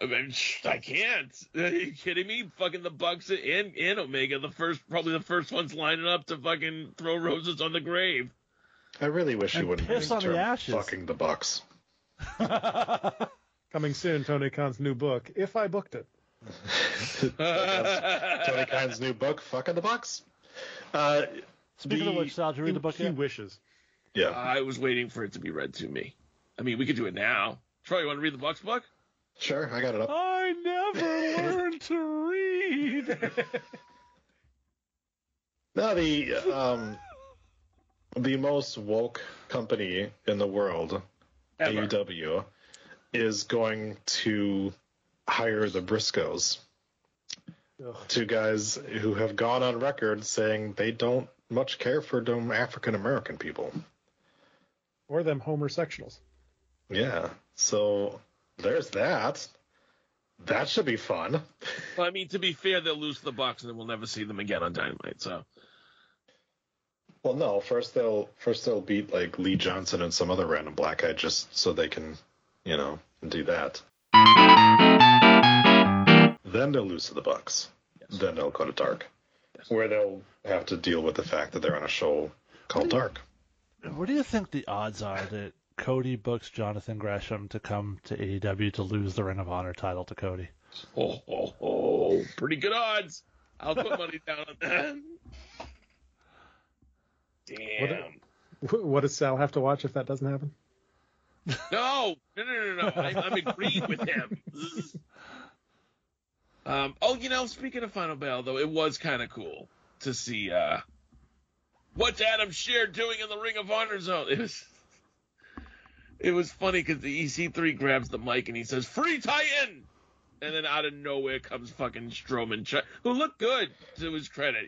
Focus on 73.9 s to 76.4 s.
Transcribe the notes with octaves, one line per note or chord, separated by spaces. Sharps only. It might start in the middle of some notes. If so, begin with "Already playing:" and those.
A2 B5
C6
F#3 A3 C4 D#4 B5
B5
A2 A#5
F#3 A3 C4 D#4
B2 A5
G3 A#3 C#4 E4
B2 G#5
G3 A#3 C#4 E4
G2
E3 G3 A#3 D4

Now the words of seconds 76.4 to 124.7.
Then they'll lose to the Bucks. Then they'll go to Dark, where they'll have to deal with the fact that they're on a show called Dark. What do you think the odds are that Cody books Jonathan Gresham to come to AEW to lose the Ring of Honor title to Cody? oh, oh, oh, pretty good odds. I'll put money down on that. Damn. Wh- What does Sal have to watch if that doesn't happen? No, no, no, no, no. I, I'm agreeing with him. um, oh, you know, speaking of Final Battle, though, it was kind of cool to see uh, what's Adam Scherr doing in the Ring of Honor zone. It was, it was funny because the EC3 grabs the mic and he says, "Free Titan," and then out of nowhere comes fucking Strowman, Ch- who looked good to his credit.